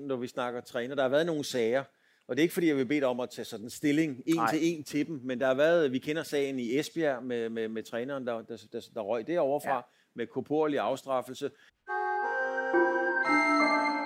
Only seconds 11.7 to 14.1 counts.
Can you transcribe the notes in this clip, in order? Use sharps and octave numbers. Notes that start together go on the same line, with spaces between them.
F#4 G#4 G6
C4 A#4
F4 G5
D4 E5 A5 A#5 E6 C7
C#4 D4 D#5 F5 D6